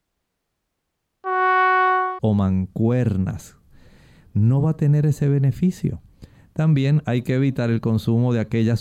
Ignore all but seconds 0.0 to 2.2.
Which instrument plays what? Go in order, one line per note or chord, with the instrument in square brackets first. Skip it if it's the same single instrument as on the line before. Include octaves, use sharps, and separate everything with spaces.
[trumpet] F#4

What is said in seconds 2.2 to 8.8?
o mancuernas, no va a tener ese beneficio. También hay que evitar el consumo de aquellas